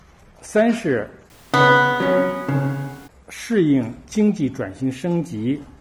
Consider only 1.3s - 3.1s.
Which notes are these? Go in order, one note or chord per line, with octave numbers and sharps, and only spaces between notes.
C#3 B3
F#3 C#4
C#3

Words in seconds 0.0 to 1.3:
三是